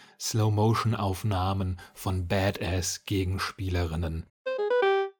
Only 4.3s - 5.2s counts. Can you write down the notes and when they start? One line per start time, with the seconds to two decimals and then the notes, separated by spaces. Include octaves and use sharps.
4.46 C5
4.58 G#4
4.70 B4
4.82 G4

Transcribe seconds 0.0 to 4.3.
Slow-Motion-Aufnahmen von Badass-Gegenspielerinnen.